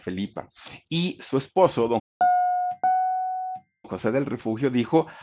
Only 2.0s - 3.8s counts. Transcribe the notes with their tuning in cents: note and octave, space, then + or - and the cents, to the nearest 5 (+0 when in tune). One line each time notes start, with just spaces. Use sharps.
F#5 -40
F#5 +10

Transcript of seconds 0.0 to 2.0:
Felipa. Y su esposo, don